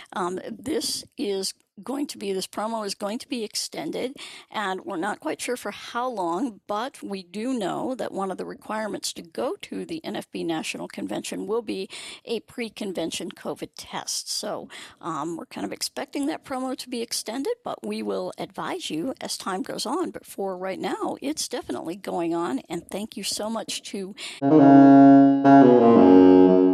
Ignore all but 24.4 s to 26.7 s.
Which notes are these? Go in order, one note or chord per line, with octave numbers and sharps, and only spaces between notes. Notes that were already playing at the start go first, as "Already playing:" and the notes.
C#3
D#3
C#3
C#3
B2
A#2
F#2
F#2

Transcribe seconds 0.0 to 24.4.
um, this is going to be this promo is going to be extended and we're not quite sure for how long but we do know that one of the requirements to go to the nfb national convention will be a pre-convention covid test. So um, we're kind of expecting that promo to be extended but we will advise you as time goes on. But for right now it's definitely going on and thank you so much to